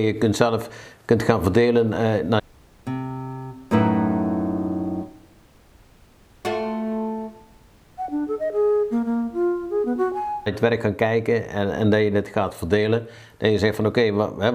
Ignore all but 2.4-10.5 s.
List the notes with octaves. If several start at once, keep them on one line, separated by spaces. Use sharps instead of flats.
C3
F#2 A2 D#4 E4 B4 E5
A3 F4 F#4
F#5
D4
A4
D#5
G#4
A#3
A#3
F4
G#4
B3
F#4
G#5